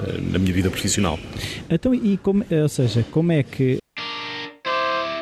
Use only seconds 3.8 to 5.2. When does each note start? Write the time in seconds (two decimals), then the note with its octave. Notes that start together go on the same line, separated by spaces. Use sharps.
3.98 D4 A#4
4.66 E4 C5 D5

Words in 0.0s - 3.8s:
na, minha vida profissional. Então, e como, ou seja, como é que.